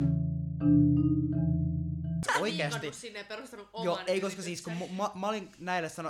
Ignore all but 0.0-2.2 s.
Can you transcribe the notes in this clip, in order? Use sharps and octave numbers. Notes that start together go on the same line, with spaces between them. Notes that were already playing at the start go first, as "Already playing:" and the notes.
Already playing: E2 C#3 E3 C#4
E2 C3 E3 D4
D#4
E2 C#3 E3
E3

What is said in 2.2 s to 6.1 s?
oikeesti. viikannut sinne ja perustanut oman Joo, ei koska siis kun mä, mä, olin näille sano,